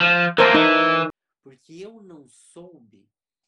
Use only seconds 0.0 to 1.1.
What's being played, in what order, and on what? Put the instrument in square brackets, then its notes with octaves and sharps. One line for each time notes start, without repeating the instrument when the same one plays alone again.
[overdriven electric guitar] F3
[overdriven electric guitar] E3 A#3 [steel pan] A#4 C5 A5
[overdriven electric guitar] E3 [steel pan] D#4